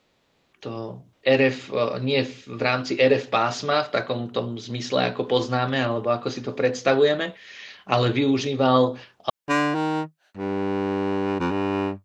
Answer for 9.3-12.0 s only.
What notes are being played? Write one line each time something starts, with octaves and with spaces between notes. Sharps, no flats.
D3
D#3
G2
F2
G2